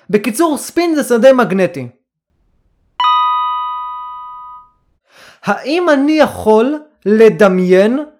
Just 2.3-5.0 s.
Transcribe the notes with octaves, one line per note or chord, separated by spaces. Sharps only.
B5 D#6